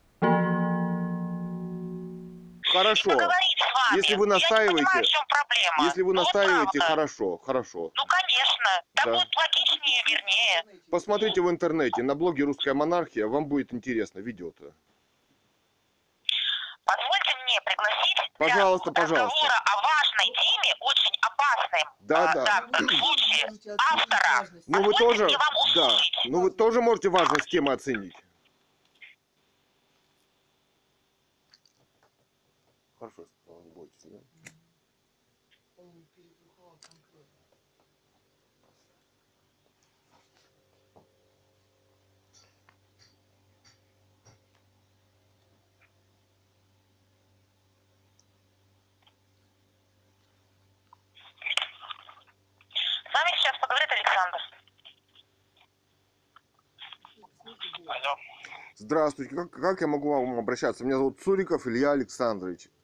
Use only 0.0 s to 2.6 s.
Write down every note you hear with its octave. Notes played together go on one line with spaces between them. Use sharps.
E3 F3 A#3 F#4